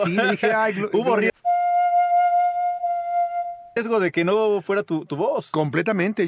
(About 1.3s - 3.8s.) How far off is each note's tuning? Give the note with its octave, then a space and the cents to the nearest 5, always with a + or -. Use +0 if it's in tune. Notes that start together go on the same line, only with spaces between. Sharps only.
F5 +20
F5 -10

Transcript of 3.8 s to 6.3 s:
riesgo de que no fuera tu, tu, voz? Completamente.